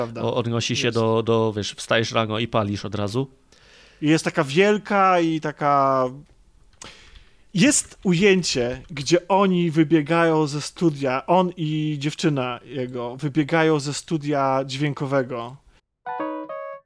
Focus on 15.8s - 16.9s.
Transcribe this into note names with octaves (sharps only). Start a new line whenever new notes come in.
B4 F#5 A5
D#4 C#5
C#5 D#5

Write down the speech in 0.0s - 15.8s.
to odnosi się Jest. do, do, wiesz, wstajesz rano i palisz od razu. I jest taka wielka i taka. Jest ujęcie, gdzie oni wybiegają ze studia, on i dziewczyna jego wybiegają ze studia dźwiękowego,